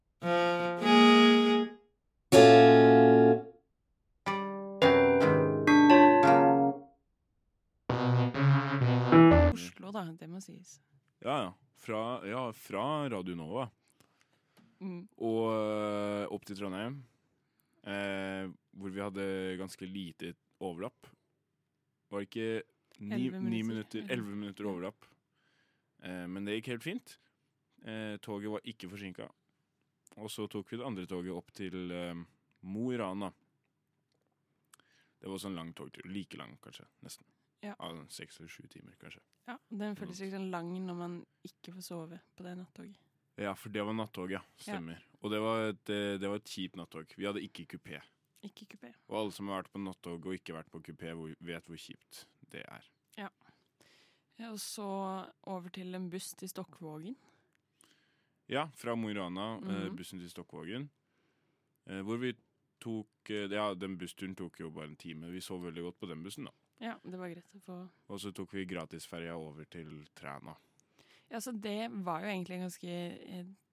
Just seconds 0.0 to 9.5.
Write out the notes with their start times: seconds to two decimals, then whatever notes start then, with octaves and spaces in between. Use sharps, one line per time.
0.24 F3
0.81 G#3 A#3 G#4
2.32 A#2 A3 C#4 F4 F#4
4.26 G3 D5
4.82 F#2 C3 F#3 B4 G5
5.20 G#2 D#3 C4
5.67 D4 C#6 B6
5.90 F4 C#5 A5
6.23 C#3 F#3 A#3
7.89 B2
8.34 C#3
8.81 B2
9.12 E3
9.31 E2 D4